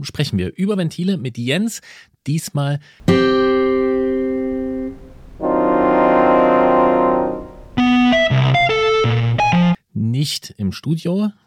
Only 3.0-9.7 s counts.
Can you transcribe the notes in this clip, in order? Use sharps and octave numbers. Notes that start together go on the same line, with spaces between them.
C4 G4
D#3 F#3 C4 D4 D#4 F4
B3
E5
C2
F5
A4
A#2
G#5
F3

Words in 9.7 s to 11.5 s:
nicht im Studio,